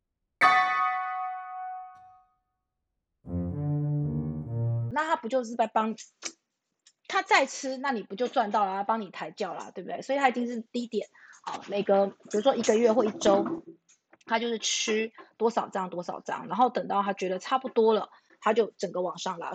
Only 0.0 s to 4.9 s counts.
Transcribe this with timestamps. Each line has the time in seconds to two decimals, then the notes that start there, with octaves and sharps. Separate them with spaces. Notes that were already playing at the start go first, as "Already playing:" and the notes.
0.41 F#5 C#6 D#6 A6 B6 C#7
3.27 F2
3.56 D3
4.00 D#2
4.44 A#2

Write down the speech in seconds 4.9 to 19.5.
那他不就是在帮他再吃，那你不就赚到了，帮你抬轿了，对不对？所以他一定是低点，好，每个比如说一个月或一周，他就是吃多少张多少张，然后等到他觉得差不多了，他就整个往上拉。